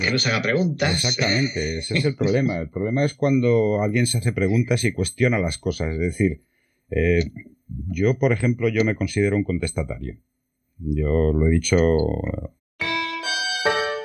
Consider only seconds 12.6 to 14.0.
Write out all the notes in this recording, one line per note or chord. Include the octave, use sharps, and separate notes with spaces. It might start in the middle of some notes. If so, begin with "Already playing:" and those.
E4 C#7
F#5 G6
A4 D5 A#6